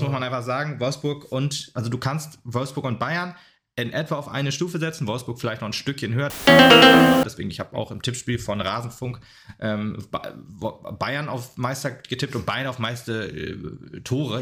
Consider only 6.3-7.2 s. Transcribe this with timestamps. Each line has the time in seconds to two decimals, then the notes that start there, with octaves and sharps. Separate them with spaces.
6.47 E2 C#4
6.59 C4
6.70 E3 A#3
6.82 C4
6.93 E2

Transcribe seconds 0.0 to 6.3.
muss man einfach sagen. Wolfsburg und, also du kannst Wolfsburg und Bayern in etwa auf eine Stufe setzen. Wolfsburg vielleicht noch ein Stückchen höher.